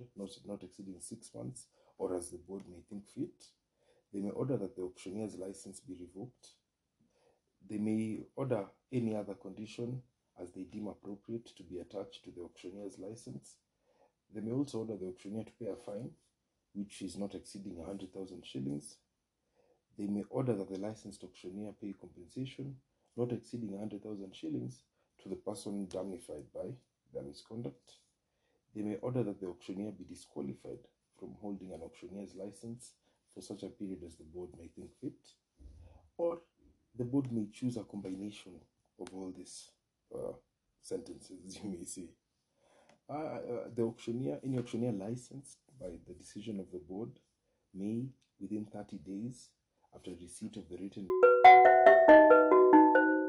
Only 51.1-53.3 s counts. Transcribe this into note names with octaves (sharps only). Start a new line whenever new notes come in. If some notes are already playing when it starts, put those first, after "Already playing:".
Already playing: F#4
B4
F#4 F#5
C5 E5
G4 E5
D#4 D#5
B4
F#4
D#4
C5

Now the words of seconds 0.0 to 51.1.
not, not exceeding six months, or as the board may think fit. They may order that the auctioneer's license be revoked. They may order any other condition as they deem appropriate to be attached to the auctioneer's license. They may also order the auctioneer to pay a fine, which is not exceeding 100,000 shillings. They may order that the licensed auctioneer pay compensation not exceeding 100,000 shillings to the person damnified by their misconduct. They may order that the auctioneer be disqualified from holding an auctioneer's license for such a period as the board may think fit. Or the board may choose a combination of all these uh, sentences, you may say. Uh, uh, the auctioneer, any auctioneer licensed by the decision of the board may, within 30 days after receipt of the written